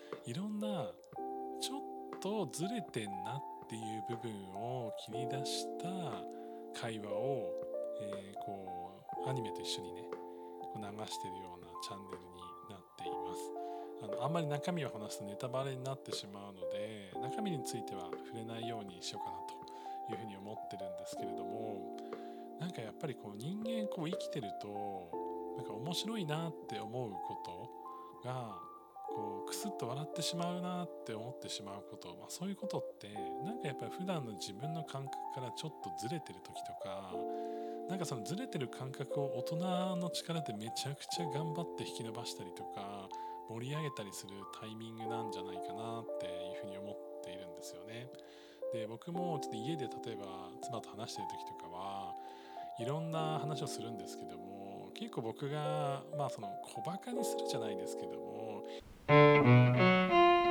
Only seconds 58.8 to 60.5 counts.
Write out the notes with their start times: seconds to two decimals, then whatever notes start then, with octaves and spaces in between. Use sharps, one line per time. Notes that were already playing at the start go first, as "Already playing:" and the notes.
59.08 D3
59.44 B2
59.77 F#3
60.12 F4